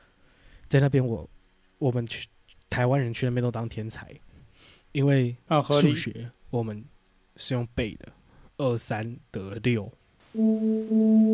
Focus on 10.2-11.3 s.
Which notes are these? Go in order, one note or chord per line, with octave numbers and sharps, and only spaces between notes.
A3
A3